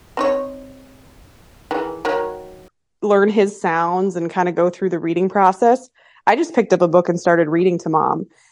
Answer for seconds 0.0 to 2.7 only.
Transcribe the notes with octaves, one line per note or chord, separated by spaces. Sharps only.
C4 D#4 C#5
D#3 E3 G#4
D#3 F#3